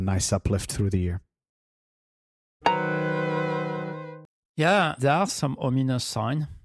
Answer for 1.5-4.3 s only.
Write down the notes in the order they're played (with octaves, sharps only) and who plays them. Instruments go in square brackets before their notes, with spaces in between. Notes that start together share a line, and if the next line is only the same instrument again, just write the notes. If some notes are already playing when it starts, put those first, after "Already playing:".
[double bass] D#3 [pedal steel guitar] F#3 [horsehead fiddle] B4 C5 [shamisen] A#5